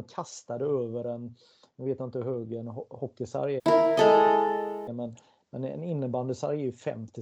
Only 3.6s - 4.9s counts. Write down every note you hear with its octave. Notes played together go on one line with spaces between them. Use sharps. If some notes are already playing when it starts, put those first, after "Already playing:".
E4 A#4
G#3 A4 D#5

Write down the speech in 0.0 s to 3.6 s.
kasta det över en, jag vet inte hur hög en hockeysarg